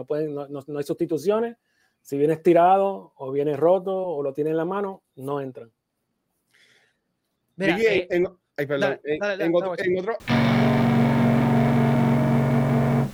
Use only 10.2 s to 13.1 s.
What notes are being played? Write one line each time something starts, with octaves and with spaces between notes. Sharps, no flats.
C#2 A#2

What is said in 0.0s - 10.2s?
No, pueden, no, no- no hay sustituciones. Si viene estirado o viene roto o lo tiene en la mano, no entran. Mira, Vicky, eh, en, ay, perdón, dale, en- dale, en dale, otro- dale, en otros